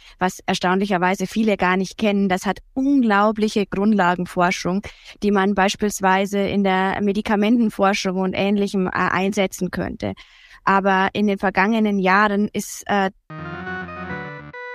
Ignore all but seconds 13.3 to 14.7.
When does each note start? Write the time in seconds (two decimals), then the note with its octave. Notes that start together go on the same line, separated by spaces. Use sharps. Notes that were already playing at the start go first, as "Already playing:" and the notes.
Already playing: D#3
13.38 F2
13.45 F4
13.52 F#3
13.66 F2 F#4
13.81 F2
13.88 D#5
13.96 F#3
14.10 D2 B4
14.24 D3
14.38 D2
14.53 B4